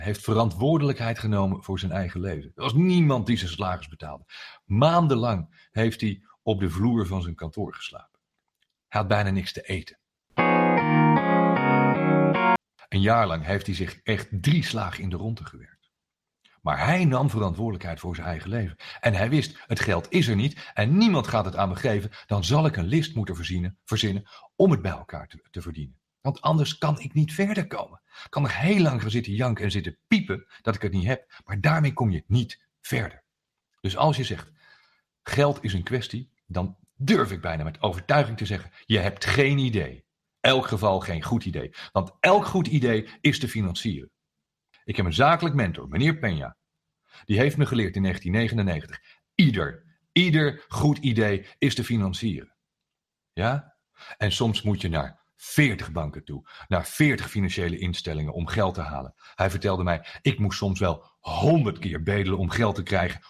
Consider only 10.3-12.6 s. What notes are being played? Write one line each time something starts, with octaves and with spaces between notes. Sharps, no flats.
F3 B3 D#4 G#4 C#5
D#3 A#3 F4 A#4
F3 G#3 C#4
C#3 G#3 B3 F#4 A#4
D#3 F#3 C#4
F#3 A#3 F4 A#4 C#5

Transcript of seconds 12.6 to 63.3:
Een jaar lang heeft hij zich echt drie slagen in de ronde gewerkt. Maar hij nam verantwoordelijkheid voor zijn eigen leven. En hij wist, het geld is er niet en niemand gaat het aan me geven. Dan zal ik een list moeten verzinnen, verzinnen om het bij elkaar te verdienen. Want anders kan ik niet verder komen. Ik kan nog heel lang gaan zitten janken en zitten piepen dat ik het niet heb. Maar daarmee kom je niet verder. Dus als je zegt, geld is een kwestie, dan durf ik bijna met overtuiging te zeggen, je hebt geen idee. Elk geval geen goed idee. Want elk goed idee is te financieren. Ik heb een zakelijk mentor, meneer Peña. Die heeft me geleerd in 1999. Ieder, ieder goed idee is te financieren. Ja? En soms moet je naar 40 banken toe, naar 40 financiële instellingen om geld te halen. Hij vertelde mij, ik moest soms wel 100 keer bedelen om geld te krijgen,